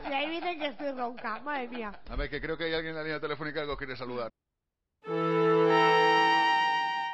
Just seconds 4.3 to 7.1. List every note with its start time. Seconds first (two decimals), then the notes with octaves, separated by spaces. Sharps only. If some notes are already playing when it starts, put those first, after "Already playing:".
5.07 E3 A4
5.69 G5 A#5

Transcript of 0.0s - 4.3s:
De ahí dicen que estoy ronca. Madre mía. A ver, que creo que hay alguien en la línea telefónica que os quiere saludar.